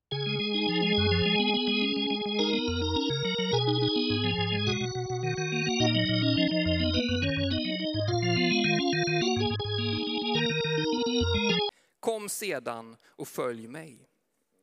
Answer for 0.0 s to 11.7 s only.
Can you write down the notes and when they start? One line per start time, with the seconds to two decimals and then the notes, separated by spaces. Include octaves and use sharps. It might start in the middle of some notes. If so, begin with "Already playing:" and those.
0.11 C#3 G#4 G#5
0.26 G#3
0.40 G#3
0.54 D#4
0.68 F3
0.83 G#3
0.98 F#2
1.11 F3
1.26 G#3
1.39 B3
1.54 B3
1.67 G#3
1.82 C#4
1.96 G#3
2.10 G#3
2.26 G#3
2.39 D#4 A#4 A#5
2.54 B3
2.68 F2
2.82 D#4
2.96 C#4
3.10 C#3
3.25 F#3
3.38 F#3
3.53 B2 G#4 G#5
3.67 D#4
3.82 D#4
3.96 B3
4.10 G#2
4.24 F3
4.38 G#2
4.52 G#3
4.67 B2 F#4 F#5
4.81 B2
4.95 B2
5.10 B2
5.23 D#3
5.38 D#3
5.52 A#3
5.66 A#3
5.80 A#2 D#4 D#5
5.95 F#3
6.09 A#2
6.22 C#4
6.37 F3
6.51 F3
6.66 F2
6.80 B3
6.94 A#3 B3 B4
7.09 F#2
7.22 D#3 C#4 C#5
7.37 F#2
7.51 B3 D#4 D#5
7.65 F#3
7.80 D#4
7.94 G#2
8.08 A#2 F4 F5
8.23 F3
8.36 B3
8.51 G#3
8.64 D#3
8.79 C#4
8.93 D#3
9.07 D#3
9.21 A#3 F#4 F#5
9.36 G#2 G#4 G#5
9.50 G#2
9.59 G#4 G#5
9.65 G#2
9.78 A#3
9.93 D#4
10.07 A#3
10.22 A#3
10.35 D#3 A#4 A#5
10.50 D#3
10.64 D#3
10.78 D#4
10.93 B3
11.06 B3
11.21 F2
11.34 G#3
11.49 F3 G#4 G#5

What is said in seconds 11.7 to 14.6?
Kom sedan och följ mig.